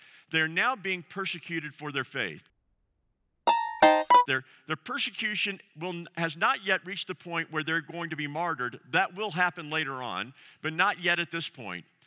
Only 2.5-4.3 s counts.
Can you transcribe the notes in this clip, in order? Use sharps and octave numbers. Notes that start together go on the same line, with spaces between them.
A5 A#5
D#4 C5 G5 A5
B4 B5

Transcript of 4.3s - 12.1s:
Their, their persecution will, has not yet reached the point where they're going to be martyred. That will happen later on, but not yet at this point.